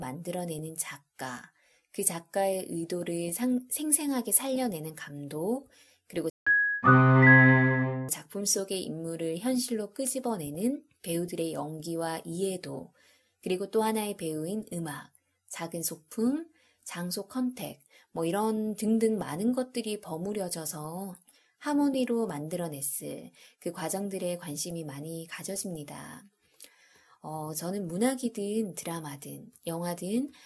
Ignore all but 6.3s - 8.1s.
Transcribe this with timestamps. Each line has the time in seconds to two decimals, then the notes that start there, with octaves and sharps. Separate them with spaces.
6.47 G#6
6.84 C3 D6 D#6 F#6
7.23 G#6 B6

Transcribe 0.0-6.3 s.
만들어내는 작가, 그 작가의 의도를 상, 생생하게 살려내는 감독, 그리고